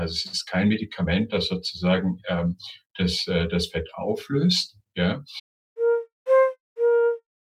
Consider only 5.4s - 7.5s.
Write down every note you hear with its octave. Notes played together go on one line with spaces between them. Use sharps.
A#4
C5
A#4